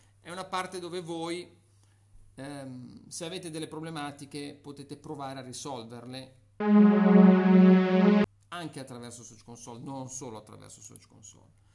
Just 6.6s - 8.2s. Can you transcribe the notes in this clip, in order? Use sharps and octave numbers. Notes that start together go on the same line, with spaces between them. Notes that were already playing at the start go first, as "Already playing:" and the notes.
Already playing: G#3
F#3
G#3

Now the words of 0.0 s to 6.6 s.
è una parte dove voi ehm, se avete delle problematiche potete provare a risolverle